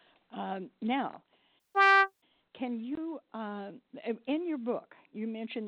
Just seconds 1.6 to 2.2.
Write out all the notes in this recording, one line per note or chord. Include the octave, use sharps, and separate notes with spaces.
G4